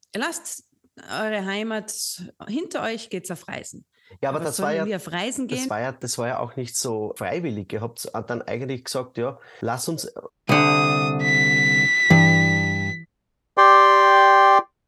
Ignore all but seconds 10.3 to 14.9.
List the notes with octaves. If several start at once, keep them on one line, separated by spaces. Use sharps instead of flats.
C2 D3 D#6
B6
G2 E3
G4 D5 G5 C6